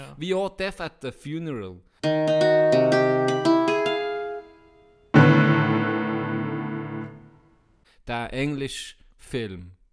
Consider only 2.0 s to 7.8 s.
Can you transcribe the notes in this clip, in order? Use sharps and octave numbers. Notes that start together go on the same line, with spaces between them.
D#3
D#4
F#4
C3
G4
B5
E4
G#4
F5
A2 D3 D#3 B3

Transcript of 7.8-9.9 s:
der englische Film.